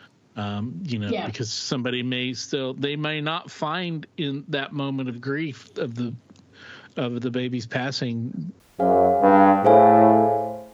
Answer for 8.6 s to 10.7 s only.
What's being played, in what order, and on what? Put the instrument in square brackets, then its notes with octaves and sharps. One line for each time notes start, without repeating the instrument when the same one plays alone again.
[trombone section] F#2 [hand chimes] G#4 C5 F5 G#5
[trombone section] G2
[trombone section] A2 [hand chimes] G#4 C5 F5 G#5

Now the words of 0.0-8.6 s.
Um, you know, Yeah. because somebody may still they may not find in that moment of grief of the of the baby's passing,